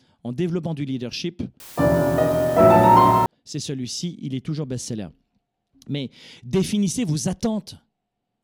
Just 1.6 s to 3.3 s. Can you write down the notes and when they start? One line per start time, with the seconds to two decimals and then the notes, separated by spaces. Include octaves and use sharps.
1.77 E1 D#2 C#3 E3 D5
2.18 D#5
2.56 A#1 A2 F#3 B3 E5
2.70 A5
2.83 A#5
2.96 C6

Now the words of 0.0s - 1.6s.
en développant du leadership,